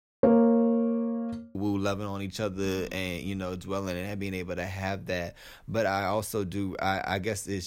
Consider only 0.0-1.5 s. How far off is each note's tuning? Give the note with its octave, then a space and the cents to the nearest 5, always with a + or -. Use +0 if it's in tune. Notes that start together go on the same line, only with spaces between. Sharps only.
A#3 -5 C#5 -20